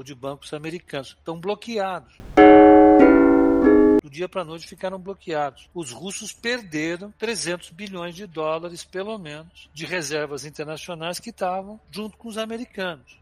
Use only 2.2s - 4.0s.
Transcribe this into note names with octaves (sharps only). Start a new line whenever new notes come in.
D#4 G#4 C#5 F#5
C#4 E4 G4 B4
C4 D#4 G#4